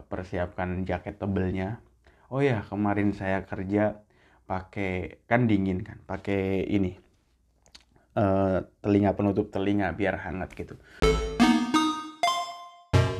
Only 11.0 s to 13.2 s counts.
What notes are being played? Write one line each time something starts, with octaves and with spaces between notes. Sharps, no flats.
G#1 A4
A#3 B3 D#4
D#4 D#6
F5 C6
F#2 B2